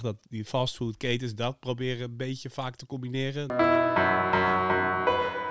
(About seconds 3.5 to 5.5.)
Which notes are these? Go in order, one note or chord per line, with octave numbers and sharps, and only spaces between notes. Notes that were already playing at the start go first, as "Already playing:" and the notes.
Already playing: B2
E4
F#2
F#2
F#2
B4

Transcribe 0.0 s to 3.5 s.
Dat die fastfoodketens dat proberen een beetje vaak te combineren.